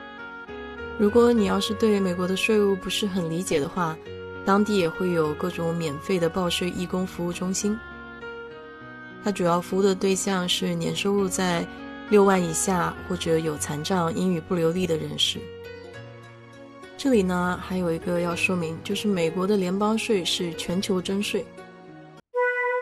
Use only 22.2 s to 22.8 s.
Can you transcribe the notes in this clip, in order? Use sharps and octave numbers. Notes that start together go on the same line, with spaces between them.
B4